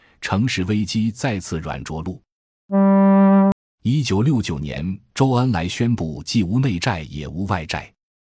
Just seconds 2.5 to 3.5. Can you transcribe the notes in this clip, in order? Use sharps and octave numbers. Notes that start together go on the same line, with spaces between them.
G3